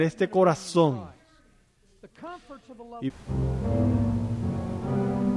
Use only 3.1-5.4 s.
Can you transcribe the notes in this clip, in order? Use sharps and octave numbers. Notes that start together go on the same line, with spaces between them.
C2 F2 C3
E2 G#2 A3 A#3
A#1
F#1 F2 A2 F#3
C3 G3 G#3 A#3 B3